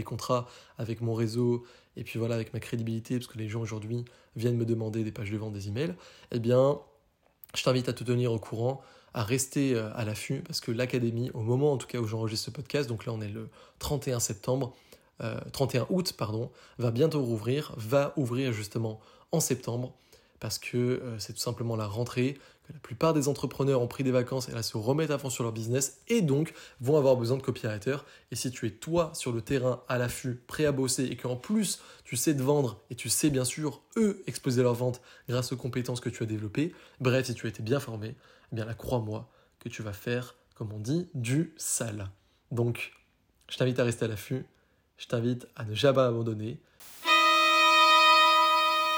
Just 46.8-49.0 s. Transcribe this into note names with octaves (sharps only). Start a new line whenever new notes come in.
E4 D#5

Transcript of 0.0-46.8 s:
contrats avec mon réseau et puis voilà, avec ma crédibilité, parce que les gens aujourd'hui viennent me demander des pages de vente, des emails, eh bien, je t'invite à te tenir au courant, à rester euh, à l'affût, parce que l'académie, au moment en tout cas où j'enregistre ce podcast, donc là on est le 31 septembre, 31 euh, août, pardon, va bientôt rouvrir, va ouvrir justement en septembre parce que euh, c'est tout simplement la rentrée, que la plupart des entrepreneurs ont pris des vacances et là se remettent à fond sur leur business et donc vont avoir besoin de copywriters. Et si tu es toi sur le terrain à l'affût, prêt à bosser et qu'en plus tu sais te vendre et tu sais bien sûr eux exposer leur vente grâce aux compétences que tu as développées, bref, si tu as été bien formé, eh bien là crois-moi que tu vas faire, comme on dit, du sale. Donc, je t'invite à rester à l'affût, je t'invite à ne jamais abandonner